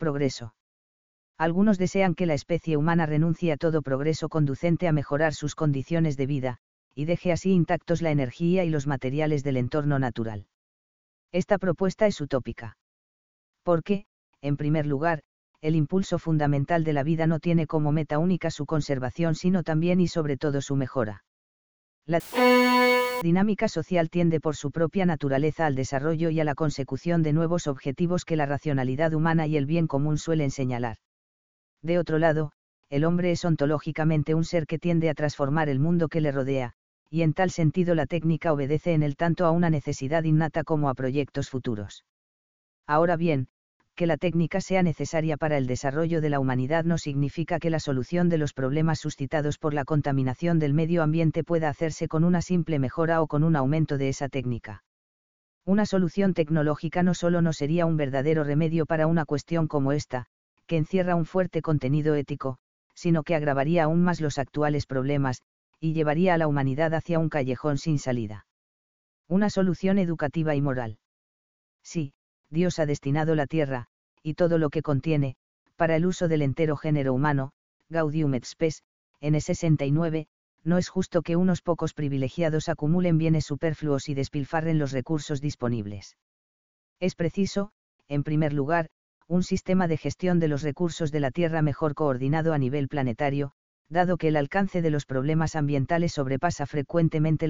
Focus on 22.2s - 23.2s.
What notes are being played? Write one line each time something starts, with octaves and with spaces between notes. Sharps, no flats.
B3 C#7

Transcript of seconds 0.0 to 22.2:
progreso algunos desean que la especie humana renuncie a todo progreso conducente a mejorar sus condiciones de vida, y deje así intactos la energía y los materiales del entorno natural. Esta propuesta es utópica. Porque, en primer lugar, el impulso fundamental de la vida no tiene como meta única su conservación sino también y sobre todo su mejora. La